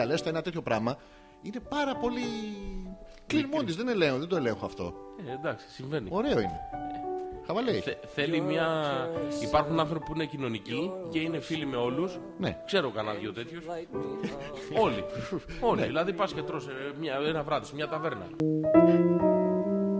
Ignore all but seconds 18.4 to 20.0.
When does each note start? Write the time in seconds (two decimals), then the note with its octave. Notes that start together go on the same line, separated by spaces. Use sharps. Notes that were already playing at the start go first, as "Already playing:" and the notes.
Already playing: D#3
18.63 D#5
18.74 F3 E4 E5
19.19 F#3 D#4 D#5
19.64 G3